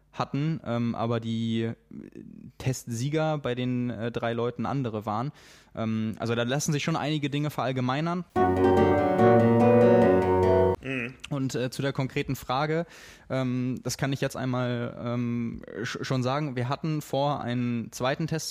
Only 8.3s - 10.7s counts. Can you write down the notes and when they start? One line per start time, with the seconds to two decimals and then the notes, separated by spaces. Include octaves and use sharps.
8.36 F#2 F#4
8.56 F#2
8.64 G4
8.77 D3 G4
8.98 F#3
9.18 A#2 F#4
9.39 A#2
9.60 A#2 B3
9.81 F#3
10.02 F#2
10.22 F#2
10.43 E3